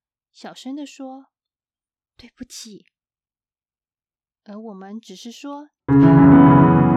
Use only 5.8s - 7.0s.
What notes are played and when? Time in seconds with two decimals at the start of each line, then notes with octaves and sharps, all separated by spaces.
5.88 C#3
6.03 E3
6.17 F#2
6.32 B3
6.46 C#3
6.61 E3